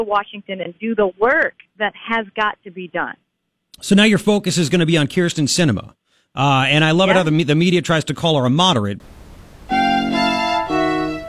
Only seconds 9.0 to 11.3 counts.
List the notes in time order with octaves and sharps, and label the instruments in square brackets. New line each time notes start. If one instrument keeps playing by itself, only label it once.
[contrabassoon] F#1 [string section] F5 [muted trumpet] G5
[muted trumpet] E4 [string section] F5 A5
[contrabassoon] D#3 [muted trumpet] F#4 [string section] E5